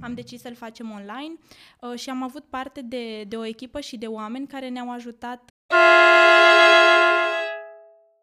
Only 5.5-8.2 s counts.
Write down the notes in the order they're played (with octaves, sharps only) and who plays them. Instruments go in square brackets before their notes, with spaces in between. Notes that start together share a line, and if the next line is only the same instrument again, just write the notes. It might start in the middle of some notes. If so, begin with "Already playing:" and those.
[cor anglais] F4 [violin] G#4 E5